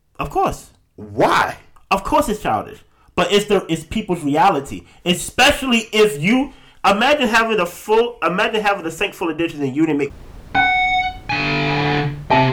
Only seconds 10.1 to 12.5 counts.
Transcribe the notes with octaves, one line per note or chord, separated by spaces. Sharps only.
C#4 F#5
D3 G#5
C4 G4 E5 A5